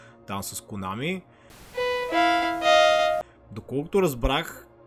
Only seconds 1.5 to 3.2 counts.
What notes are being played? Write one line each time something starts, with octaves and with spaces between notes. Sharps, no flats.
B4
E4 F5
D#5 F5